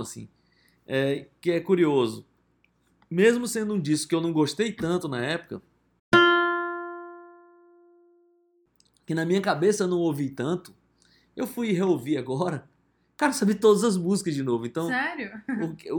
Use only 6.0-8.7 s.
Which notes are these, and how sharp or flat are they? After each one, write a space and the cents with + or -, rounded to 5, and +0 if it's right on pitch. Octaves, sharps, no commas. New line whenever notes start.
F4 -10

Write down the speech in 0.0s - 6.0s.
assim, é, que é curioso. Mesmo sendo um disco que eu não gostei tanto na época,